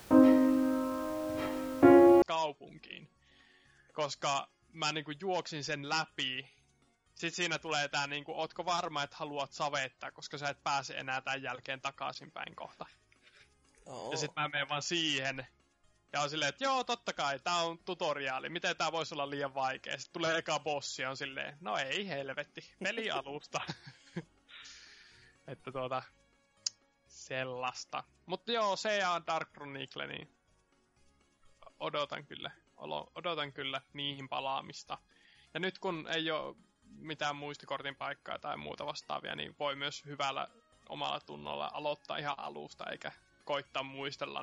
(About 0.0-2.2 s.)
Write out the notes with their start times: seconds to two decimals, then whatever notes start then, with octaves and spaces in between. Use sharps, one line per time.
0.11 C4 D#4
1.83 C#4 F4